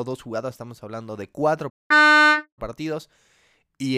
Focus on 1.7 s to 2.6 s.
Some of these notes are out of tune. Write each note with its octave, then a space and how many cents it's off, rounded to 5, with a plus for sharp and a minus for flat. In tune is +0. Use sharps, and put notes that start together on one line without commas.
D4 +45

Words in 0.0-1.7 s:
dos jugadas, estamos hablando de cuatro